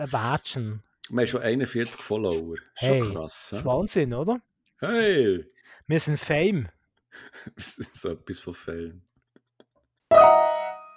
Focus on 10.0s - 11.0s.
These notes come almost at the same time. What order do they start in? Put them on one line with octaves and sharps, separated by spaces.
E5 D#5 D#6 F#5 A#5